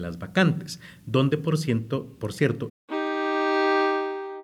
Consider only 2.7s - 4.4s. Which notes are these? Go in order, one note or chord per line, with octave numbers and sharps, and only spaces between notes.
D#4 G4